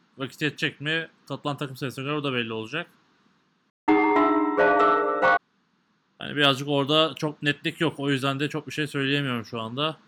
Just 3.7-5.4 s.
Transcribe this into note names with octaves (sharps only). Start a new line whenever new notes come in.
D#4 G4 G#4 F#5 A#5 D#6
D4 F4 E5 C6 E6
G#4 C5 D5 E5 F5 A5
A#4 E5 D6 E6
C5 F5 G5 A#5 C#6 D6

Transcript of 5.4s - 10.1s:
Yani birazcık orada çok netlik yok. O yüzden de çok bir şey söyleyemiyorum şu anda.